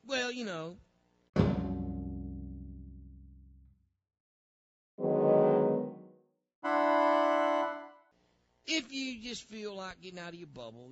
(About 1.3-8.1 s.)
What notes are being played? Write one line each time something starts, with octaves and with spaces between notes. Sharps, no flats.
C2 F#2 F3 F#3
D3 D#3 F#3 G#3 B3
D4 E4 F#5 B5 C6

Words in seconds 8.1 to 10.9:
if you just feel like getting out of your bubble,